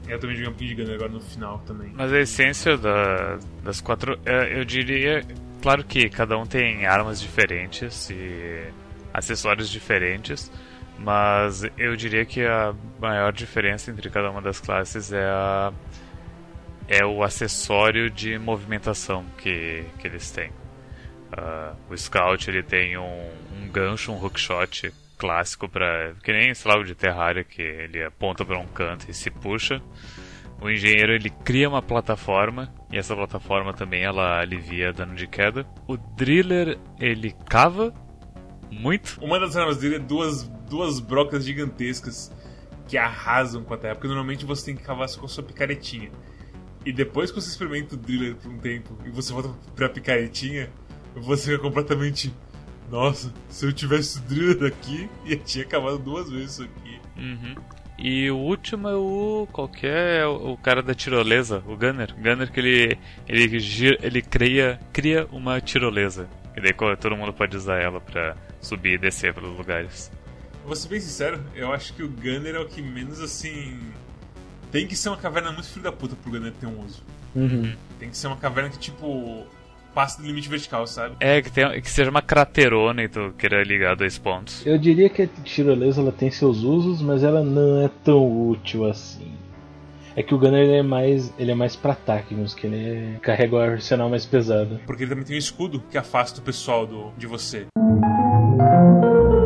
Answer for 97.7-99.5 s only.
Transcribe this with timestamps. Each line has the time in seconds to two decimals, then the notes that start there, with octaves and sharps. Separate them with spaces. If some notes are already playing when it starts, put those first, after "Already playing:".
97.76 A3
97.89 G#2
98.03 G#5
98.19 B3
98.32 A2
98.48 C3
98.60 F5
98.73 F3
98.88 A#3
99.03 A#4
99.19 B1
99.31 A4